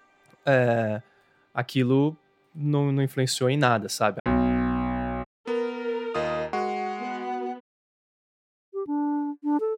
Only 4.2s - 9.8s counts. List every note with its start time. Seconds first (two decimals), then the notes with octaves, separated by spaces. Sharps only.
4.26 B1
5.47 B3 A#4
6.14 D#2 F4 D#5 D#6
6.53 G#3 F#4 F#5
7.00 B3
8.74 G4
8.87 D4
9.44 D4
9.60 A4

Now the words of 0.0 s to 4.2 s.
É, aquilo não, não influenciou em nada, sabe?